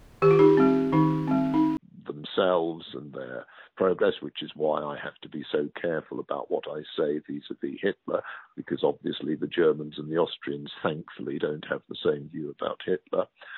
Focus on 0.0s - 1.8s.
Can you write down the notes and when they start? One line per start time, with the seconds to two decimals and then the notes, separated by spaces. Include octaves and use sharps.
0.22 D#3 G4
0.31 F4
0.39 D#4 G4
0.57 G3 C4
0.92 D#3 D#4
1.27 G3 C4
1.54 D#4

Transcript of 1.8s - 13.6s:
themselves and their progress, which is why I have to be so careful about what I say vis a vis Hitler, because obviously the Germans and the Austrians, thankfully, don't have the same view about Hitler.